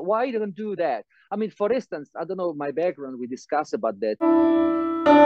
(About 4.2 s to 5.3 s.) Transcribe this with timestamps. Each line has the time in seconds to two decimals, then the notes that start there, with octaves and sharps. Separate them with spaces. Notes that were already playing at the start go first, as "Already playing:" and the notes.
Already playing: D4 E4
5.06 D4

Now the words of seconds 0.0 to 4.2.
Why don't do that? I mean, for instance, I don't know my background. We discussed about that.